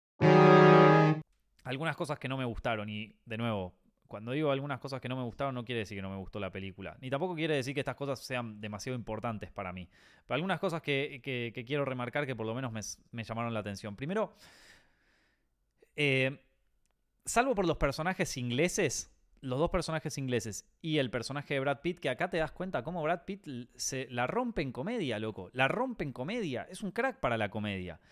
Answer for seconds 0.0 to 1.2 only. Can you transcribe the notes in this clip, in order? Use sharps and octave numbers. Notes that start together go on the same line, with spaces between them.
D#3 F#3 G3 C#4 G#4